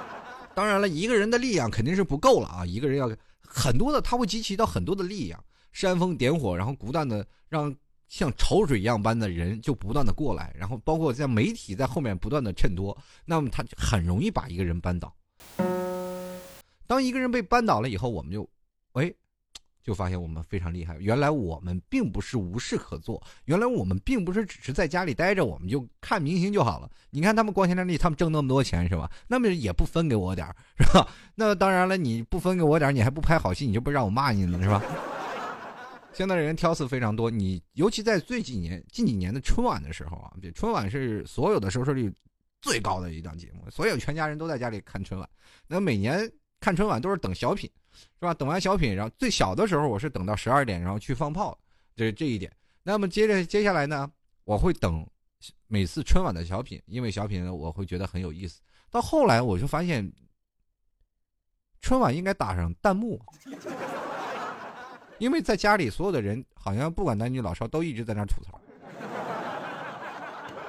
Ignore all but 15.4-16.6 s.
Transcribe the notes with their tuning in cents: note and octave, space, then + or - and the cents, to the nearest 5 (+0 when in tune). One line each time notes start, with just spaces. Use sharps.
F#3 -30